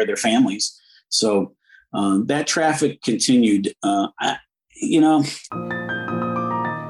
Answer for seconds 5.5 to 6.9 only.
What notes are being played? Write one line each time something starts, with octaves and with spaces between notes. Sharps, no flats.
A#2 F3 D#6
A6
G6
A#2 F3 D#6
D#6
D6
A#5
D#3 A6